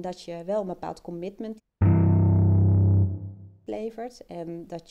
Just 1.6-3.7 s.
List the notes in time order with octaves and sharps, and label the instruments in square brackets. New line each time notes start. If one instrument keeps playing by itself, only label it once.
[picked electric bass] G2 E3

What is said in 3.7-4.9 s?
levert en dat